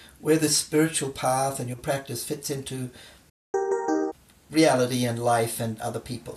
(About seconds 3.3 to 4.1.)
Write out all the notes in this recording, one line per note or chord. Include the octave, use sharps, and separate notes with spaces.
G4 A#4
G4 A#4
D#4 G4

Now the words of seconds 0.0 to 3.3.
where the spiritual path and your practice fits into